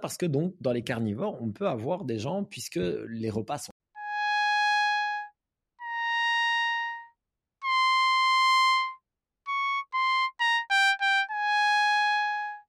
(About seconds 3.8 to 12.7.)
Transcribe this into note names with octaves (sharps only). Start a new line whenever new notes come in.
G#5
A#5
C6
C#6
C6
A#5
G5
G5
G#5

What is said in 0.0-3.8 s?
Parce que donc dans les carnivores, on peut avoir des gens puisque les repas sont